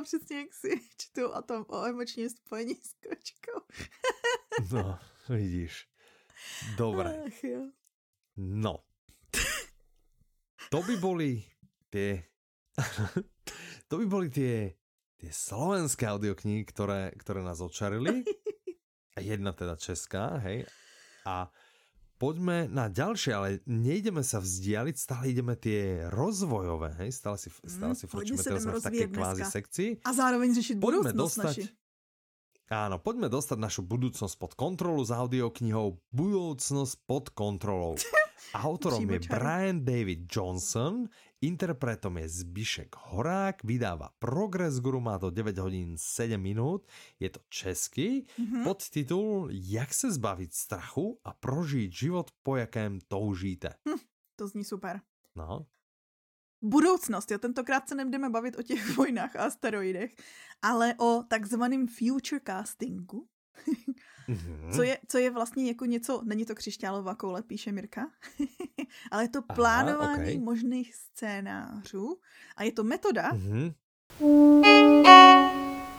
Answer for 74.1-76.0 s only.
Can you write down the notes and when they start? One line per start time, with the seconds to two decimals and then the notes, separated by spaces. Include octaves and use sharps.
74.21 D4
74.64 D4 G#4
75.04 C#4 F#4